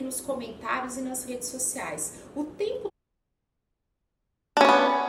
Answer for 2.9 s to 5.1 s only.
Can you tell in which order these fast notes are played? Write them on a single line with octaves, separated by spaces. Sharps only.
D4 C#4 C#5 B3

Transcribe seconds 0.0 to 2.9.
nos comentários e nas redes sociais. O tempo